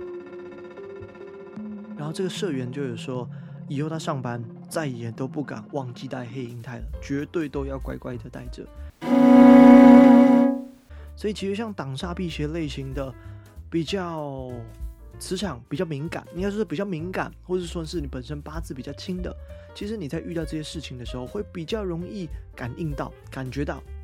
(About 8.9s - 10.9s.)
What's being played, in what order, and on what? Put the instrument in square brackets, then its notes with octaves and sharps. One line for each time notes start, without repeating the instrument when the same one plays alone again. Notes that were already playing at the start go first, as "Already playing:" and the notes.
[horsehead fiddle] B3 C#4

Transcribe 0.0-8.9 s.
然后这个社员就有说，以后他上班再也都不敢忘记带黑银泰了，绝对都要乖乖的带着。